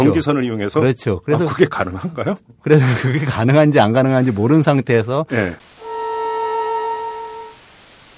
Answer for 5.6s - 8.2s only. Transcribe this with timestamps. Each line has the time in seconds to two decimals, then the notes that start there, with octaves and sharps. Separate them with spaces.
5.83 A4 A#5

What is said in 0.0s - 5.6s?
전기선을 이용해서 그렇죠. 그래서 아, 그게 가능한가요? 그래서 그게 가능한지 안 가능한지 모르는 상태에서 네.